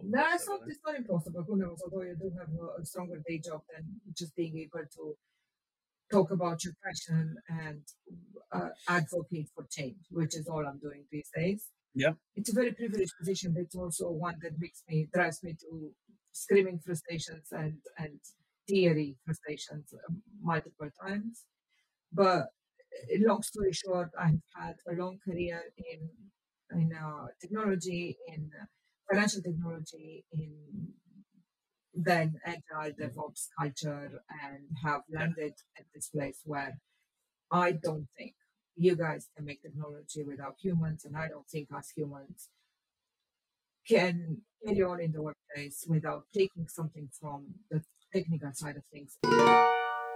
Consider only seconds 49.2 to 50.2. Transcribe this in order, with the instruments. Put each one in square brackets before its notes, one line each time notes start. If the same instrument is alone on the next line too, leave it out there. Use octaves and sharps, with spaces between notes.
[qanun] B4
A#4
D5
F#5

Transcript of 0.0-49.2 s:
No, it's not, it's not impossible. Who knows? Although you do have a, stronger day job than just being able to talk about your passion and uh, advocate for change, which is all I'm doing these days. Yeah, it's a very privileged position, but it's also one that makes me drives me to screaming frustrations and and teary frustrations um, multiple times. But uh, long story short, I've had a long career in in uh, technology, in financial technology, in then agile DevOps culture and have landed at this place where I don't think you guys can make technology without humans, and I don't think us humans can carry on in the workplace without taking something from the technical side of things